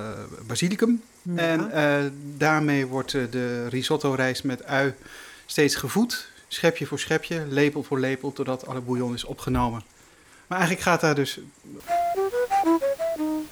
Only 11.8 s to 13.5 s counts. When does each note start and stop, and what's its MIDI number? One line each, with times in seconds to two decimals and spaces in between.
11.89 12.13 77
12.16 12.28 67
12.32 12.44 71
12.50 12.62 79
12.65 12.76 64
12.81 12.92 73
12.99 13.14 76
13.18 13.38 63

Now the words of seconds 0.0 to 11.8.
basilicum. Ja. En daarmee wordt de risotto rijst met ui steeds gevoed. Schepje voor schepje, lepel voor lepel, totdat alle bouillon is opgenomen. Maar eigenlijk gaat daar dus